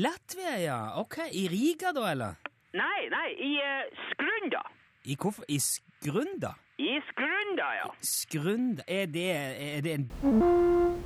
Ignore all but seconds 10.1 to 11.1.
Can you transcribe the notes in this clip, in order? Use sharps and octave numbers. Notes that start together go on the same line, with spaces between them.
C#4
A3
F4